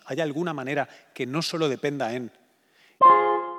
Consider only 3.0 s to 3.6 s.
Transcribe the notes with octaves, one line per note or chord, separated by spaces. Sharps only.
F4 G#4 C5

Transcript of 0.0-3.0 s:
¿Hay alguna manera que no solo dependa en